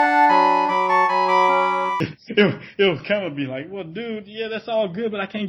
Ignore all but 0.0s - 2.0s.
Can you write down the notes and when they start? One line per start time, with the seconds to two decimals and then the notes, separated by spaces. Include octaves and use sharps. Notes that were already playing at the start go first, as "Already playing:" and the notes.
Already playing: D4 F#5 A5
0.29 F#3 G#5 B5
0.68 F#3 B5 D6
0.88 A5 C#6
1.08 F#3 G#5 B5
1.28 B5 D6
1.48 C#4